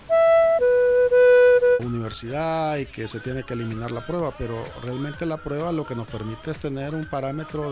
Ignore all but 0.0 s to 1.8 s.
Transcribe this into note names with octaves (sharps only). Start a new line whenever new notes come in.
E5
B4
B4
B4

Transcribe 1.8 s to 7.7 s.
universidad y que se tiene que eliminar la prueba, pero realmente la prueba lo que nos permite es tener un parámetro